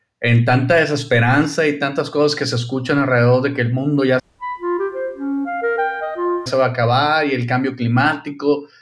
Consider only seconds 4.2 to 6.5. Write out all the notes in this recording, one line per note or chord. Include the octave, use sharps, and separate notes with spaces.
B5
F4
G4
C5
C#4
F5
A#4
G5
D#5
F4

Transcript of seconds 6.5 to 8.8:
se va a acabar y el cambio climático.